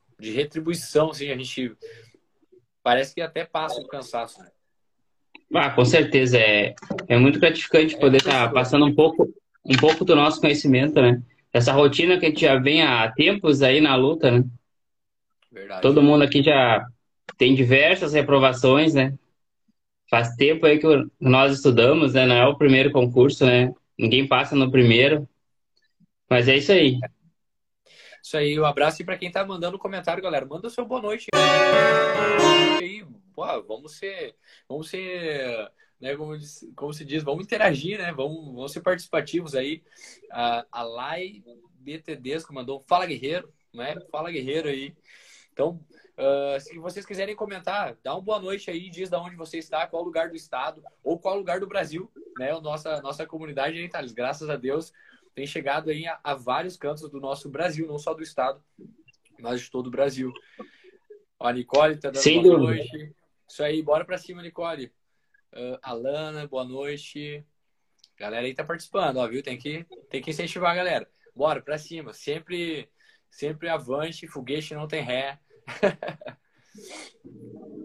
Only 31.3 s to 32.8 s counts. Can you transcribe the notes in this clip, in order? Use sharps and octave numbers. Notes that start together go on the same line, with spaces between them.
C#4 F#4 D5
A3
A2 G#3
D#4 F4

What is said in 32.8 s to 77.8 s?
aí. Pô, vamos ser, vamos ser, né, como, como se diz, vamos interagir, né? Vamos, vamos ser participativos aí. A, a Lai BTDs mandou um Fala Guerreiro, né? Fala Guerreiro aí. Então, uh, se vocês quiserem comentar, dá uma boa noite aí, diz de onde você está, qual lugar do estado ou qual lugar do Brasil né? A nossa, nossa comunidade aí, Thales, graças a Deus, tem chegado aí a, a, vários cantos do nosso Brasil, não só do estado, mas de todo o Brasil. Ó, a Nicole tá dando boa noite. Isso aí, bora pra cima, Nicole. Uh, Alana, boa noite. Galera aí tá participando, ó, viu? Tem que, tem que incentivar a galera. Bora pra cima. Sempre, sempre avante, foguete não tem ré.